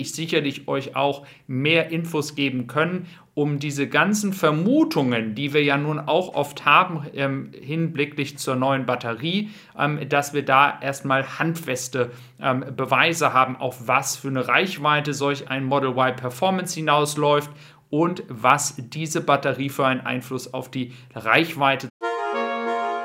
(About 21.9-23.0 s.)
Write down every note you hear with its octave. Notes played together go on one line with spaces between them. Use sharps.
F4 A#4
G#4
A#3 C#5
A#3
F4 A#4
G#4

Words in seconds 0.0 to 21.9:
ich sicherlich euch auch mehr Infos geben können, um diese ganzen Vermutungen, die wir ja nun auch oft haben ähm, hinblicklich zur neuen Batterie, ähm, dass wir da erstmal handfeste ähm, Beweise haben, auf was für eine Reichweite solch ein Model Y Performance hinausläuft und was diese Batterie für einen Einfluss auf die Reichweite